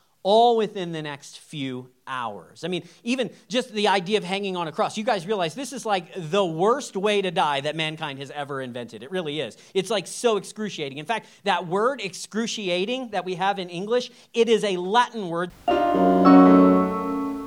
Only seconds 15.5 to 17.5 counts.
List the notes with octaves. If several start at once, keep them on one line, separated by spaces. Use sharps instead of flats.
D4 D#4 F4 F5
F#2
C#4 D#4 F#4 C#5 C#6 E6
A3